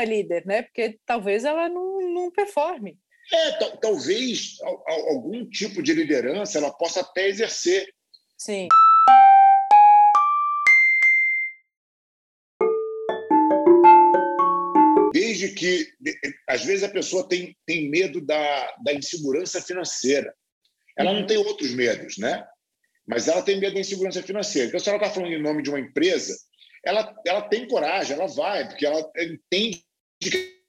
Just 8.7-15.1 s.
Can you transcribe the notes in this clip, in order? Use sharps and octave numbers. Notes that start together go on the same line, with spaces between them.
E6
G5
G#5
D6
C7
C7
A4
D#5
D#4
D5
F4
A5
C#5
C#6
D#4
G#4